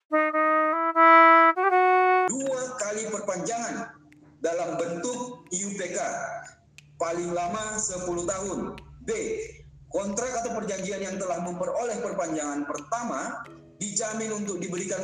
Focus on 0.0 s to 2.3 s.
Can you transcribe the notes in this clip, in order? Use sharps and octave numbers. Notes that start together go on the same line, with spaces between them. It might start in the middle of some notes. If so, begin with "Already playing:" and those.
D#4
D#4
E4
E4
F#4
G4
F#4